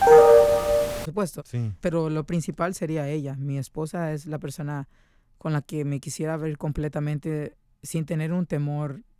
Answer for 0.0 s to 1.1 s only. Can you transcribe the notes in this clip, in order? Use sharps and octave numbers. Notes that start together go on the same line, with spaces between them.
G5
A#4
D#6
D5